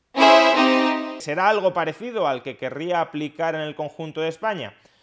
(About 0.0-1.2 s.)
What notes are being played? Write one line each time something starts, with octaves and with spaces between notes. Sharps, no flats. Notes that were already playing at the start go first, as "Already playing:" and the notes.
C#4 E4 G#4 C5 E5
C4 D#4 G4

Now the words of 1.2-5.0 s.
será algo parecido al que querría aplicar en el conjunto de España?